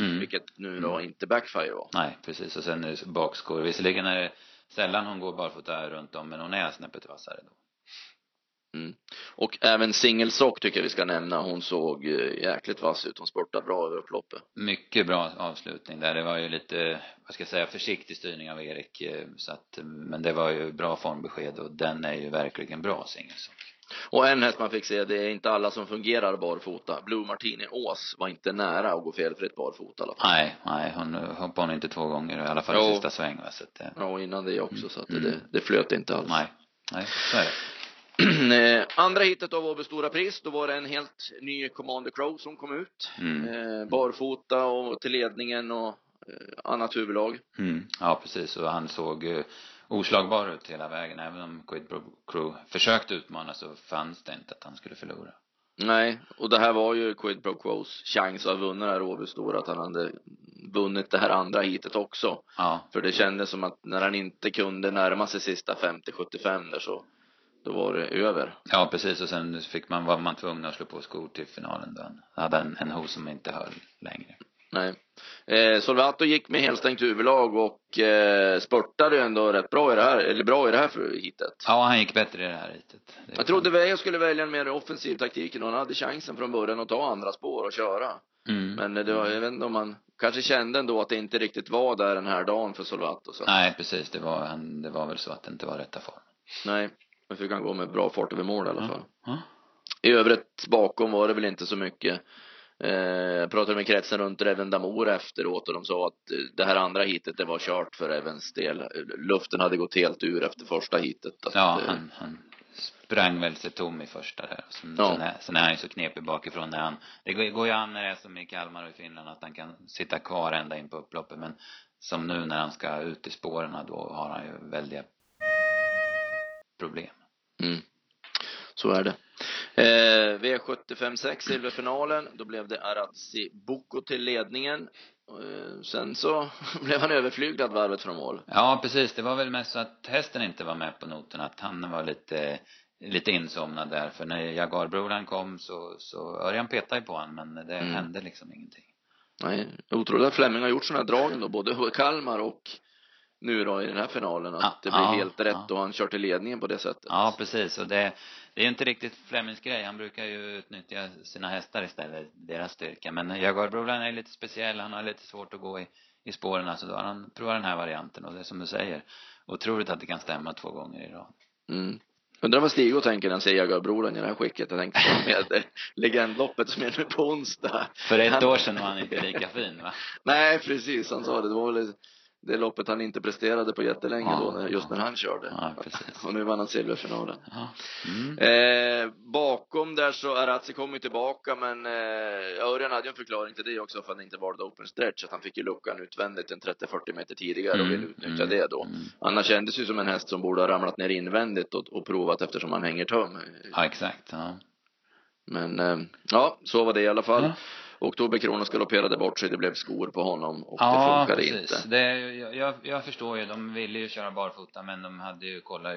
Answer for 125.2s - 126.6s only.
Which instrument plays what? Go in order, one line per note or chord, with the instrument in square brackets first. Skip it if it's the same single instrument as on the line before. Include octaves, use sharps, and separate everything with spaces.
[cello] D#5